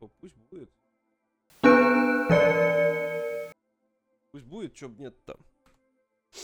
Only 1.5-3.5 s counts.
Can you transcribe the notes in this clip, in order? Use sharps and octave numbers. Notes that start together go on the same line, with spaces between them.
B3 D4 B4 F#6 D7
E3 A#4 D5 C#7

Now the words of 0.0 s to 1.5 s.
Пусть будет.